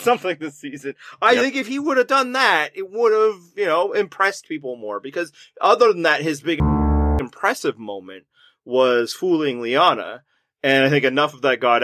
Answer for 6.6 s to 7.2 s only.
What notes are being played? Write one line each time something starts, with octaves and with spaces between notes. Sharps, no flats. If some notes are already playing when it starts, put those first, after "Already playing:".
Already playing: D2 D#3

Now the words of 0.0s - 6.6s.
something this season. I Yep. think if he would have done that, it would have you know impressed people more. Because other than that, his big